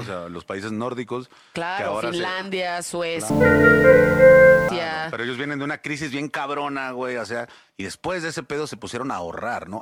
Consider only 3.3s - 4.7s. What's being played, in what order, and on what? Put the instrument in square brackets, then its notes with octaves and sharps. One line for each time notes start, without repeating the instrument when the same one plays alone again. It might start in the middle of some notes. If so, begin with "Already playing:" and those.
Already playing: [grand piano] F2 D3 F3 A3
[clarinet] B4
A#4
A#4
C5
B4
C5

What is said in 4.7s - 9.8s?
Claro, pero ellos vienen de una crisis bien cabrona, güey. O sea, y después de ese pedo se pusieron a ahorrar, ¿no?